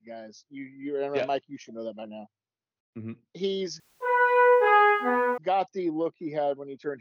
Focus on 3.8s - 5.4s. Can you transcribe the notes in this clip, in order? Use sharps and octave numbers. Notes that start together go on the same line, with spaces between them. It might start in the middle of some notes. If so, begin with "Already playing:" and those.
B4
G#4
B3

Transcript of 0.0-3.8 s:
guys. You you and Yeah. Mike, you should know that by now. Mhm. He's